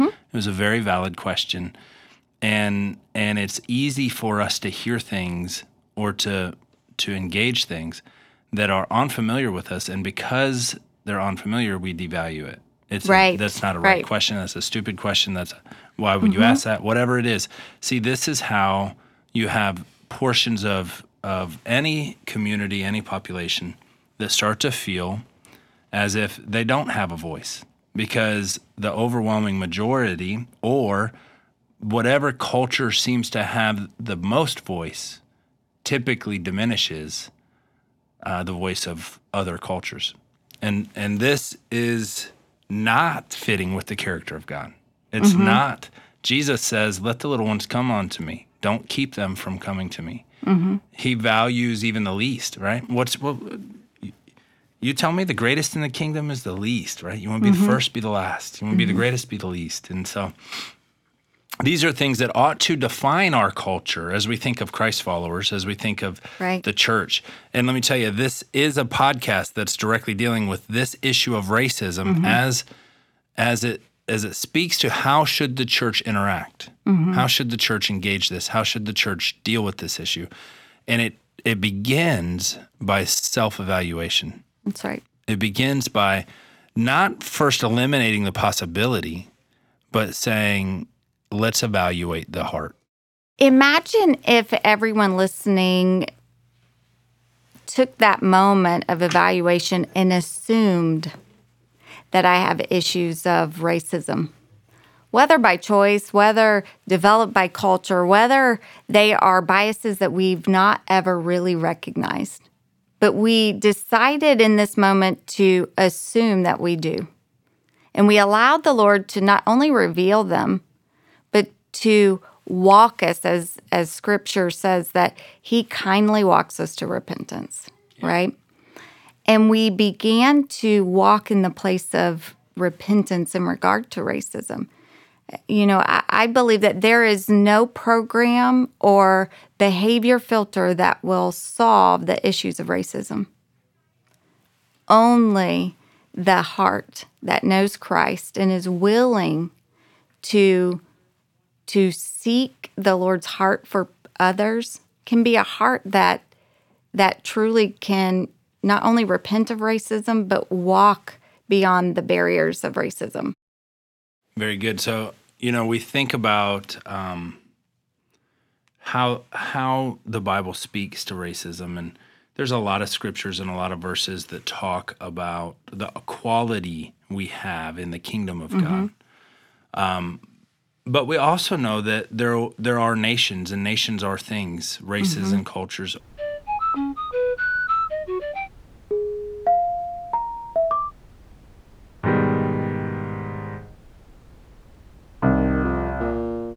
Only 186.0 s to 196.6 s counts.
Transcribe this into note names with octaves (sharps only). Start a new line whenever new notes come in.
D5
G#5
E6
C#4
D#6
B4
F#6
E6
D#5
F#4
D5
G5
G#4
F5
A#5
E5
D6
G#2 B2 D#3 G3
C2 D#3
F2
A#2